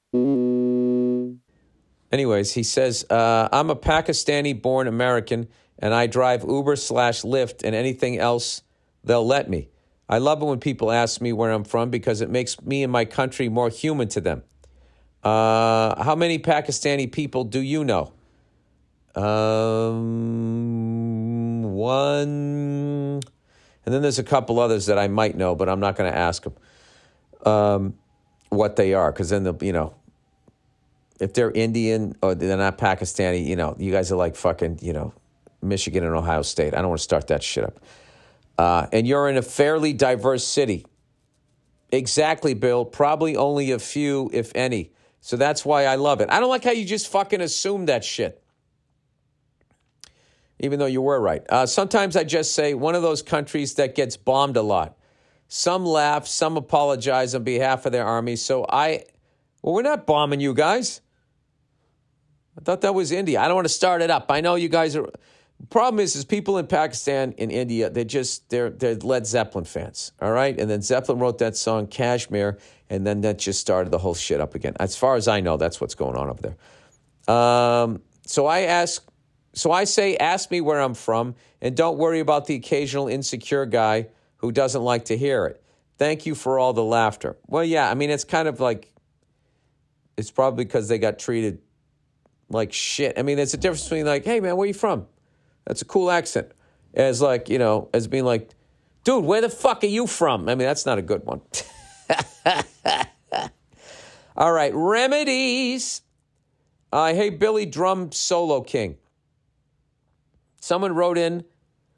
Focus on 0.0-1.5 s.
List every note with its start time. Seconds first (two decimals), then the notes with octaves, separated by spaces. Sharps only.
0.14 B2
0.25 C#3
0.35 B2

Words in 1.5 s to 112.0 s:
Anyways, he says, uh, I'm a Pakistani born American and I drive Uber slash Lyft and anything else they'll let me. I love it when people ask me where I'm from because it makes me and my country more human to them. Uh, how many Pakistani people do you know? Um, one. And then there's a couple others that I might know, but I'm not going to ask them um, what they are because then they'll, you know, if they're Indian or they're not Pakistani, you know, you guys are like fucking, you know, Michigan and Ohio State. I don't want to start that shit up. Uh, and you're in a fairly diverse city. Exactly, Bill. Probably only a few, if any. So that's why I love it. I don't like how you just fucking assume that shit. Even though you were right. Uh, sometimes I just say one of those countries that gets bombed a lot. Some laugh, some apologize on behalf of their army. So I, well, we're not bombing you guys. I thought that was India. I don't want to start it up. I know you guys are. Problem is, is people in Pakistan in India, they're just they're they're Led Zeppelin fans, all right. And then Zeppelin wrote that song Kashmir, and then that just started the whole shit up again. As far as I know, that's what's going on over there. Um, so I ask, so I say, ask me where I'm from, and don't worry about the occasional insecure guy who doesn't like to hear it. Thank you for all the laughter. Well, yeah, I mean it's kind of like it's probably because they got treated like shit. I mean, there's a difference between like, hey man, where you from? That's a cool accent. As like, you know, as being like, dude, where the fuck are you from? I mean, that's not a good one. All right, remedies. Uh, hey, Billy Drum Solo King. Someone wrote in